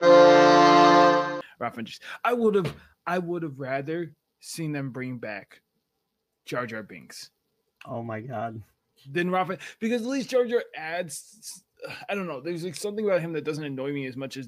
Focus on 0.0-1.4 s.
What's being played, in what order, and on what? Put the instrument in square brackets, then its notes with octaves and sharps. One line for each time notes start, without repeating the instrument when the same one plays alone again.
[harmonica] D3 F3 C5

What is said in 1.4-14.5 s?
Rafa and I would have I would have rather seen them bring back Jar Jar Binks. Oh my god. Than Rafa because at least Jar Jar adds I don't know, there's like something about him that doesn't annoy me as much as